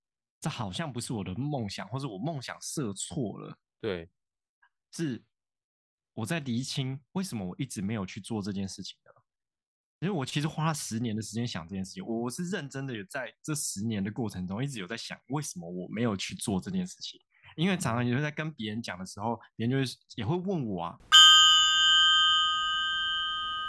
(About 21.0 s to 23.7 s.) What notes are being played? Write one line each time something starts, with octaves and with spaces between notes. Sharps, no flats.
D#6 G6 F#7 G7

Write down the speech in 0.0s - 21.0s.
这好像不是我的梦想，或者我梦想设错了？对，是我在厘清为什么我一直没有去做这件事情的。因为我其实花了十年的时间想这件事情，我是认真的，有在这十年的过程中一直有在想，为什么我没有去做这件事情。因为常常也会在跟别人讲的时候，别人就会也会问我啊。